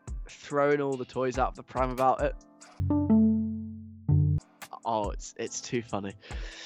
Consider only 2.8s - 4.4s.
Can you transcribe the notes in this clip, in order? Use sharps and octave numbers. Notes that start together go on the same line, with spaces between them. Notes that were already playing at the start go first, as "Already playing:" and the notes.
Already playing: F#2 C#3
D4
A3
F#2 D3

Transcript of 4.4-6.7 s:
Oh, it's it's too funny.